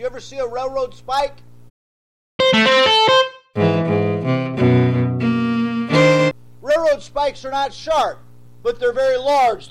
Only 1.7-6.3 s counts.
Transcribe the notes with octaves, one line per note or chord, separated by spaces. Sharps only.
C5
A3
C4
A4
C5
G#2 E3
G#2
C3
F#2 B2
A#3
D#3 D4 C5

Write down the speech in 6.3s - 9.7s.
Railroad spikes are not sharp, but they're very large.